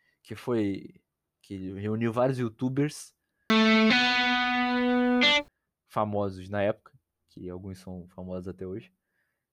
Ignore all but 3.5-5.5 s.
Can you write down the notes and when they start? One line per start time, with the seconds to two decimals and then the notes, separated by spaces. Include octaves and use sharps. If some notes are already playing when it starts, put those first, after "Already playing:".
Already playing: A3
3.90 B3
5.23 D4